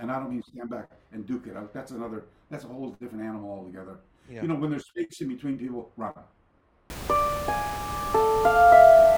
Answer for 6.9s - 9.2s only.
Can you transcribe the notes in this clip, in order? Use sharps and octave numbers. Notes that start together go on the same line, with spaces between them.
D5
G#5
A4
F5
E5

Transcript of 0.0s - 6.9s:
and I don't mean stand back and duke it out. That's another that's a whole different animal altogether. Yeah. You know when there's space in between people, run.